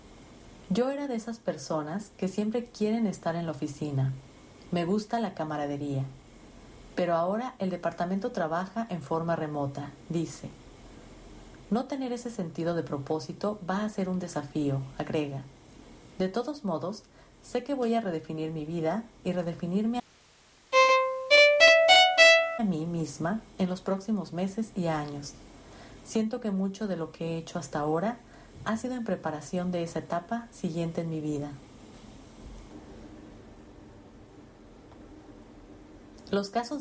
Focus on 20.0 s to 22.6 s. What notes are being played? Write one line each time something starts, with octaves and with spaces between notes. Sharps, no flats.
C5
D5
E5
F#5
E5